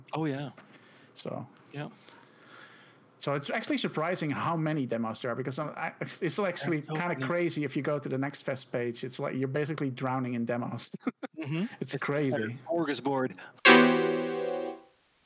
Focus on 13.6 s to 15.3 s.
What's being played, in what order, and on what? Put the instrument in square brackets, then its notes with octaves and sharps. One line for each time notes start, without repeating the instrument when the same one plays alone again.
[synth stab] E3 B3 F#4 G4 C5 C#5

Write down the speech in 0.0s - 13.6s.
Oh yeah, So yeah. so it's actually surprising how many demos there are because I, I- it's actually so kind of crazy if you go to the next fest page. It's like you're basically drowning in demos. hmm it's, crazy. Smorgasbord,